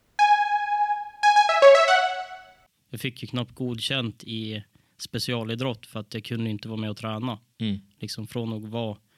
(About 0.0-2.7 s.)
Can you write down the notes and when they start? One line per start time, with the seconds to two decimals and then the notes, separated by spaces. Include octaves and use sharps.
0.19 G#5
1.23 G#5
1.36 G#5
1.49 E5
1.62 C#5
1.75 E5
1.88 F#5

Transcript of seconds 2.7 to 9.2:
Jag fick ju knappt godkänt i specialidrott för att jag kunde inte vara med och träna. Mm. Liksom från att vara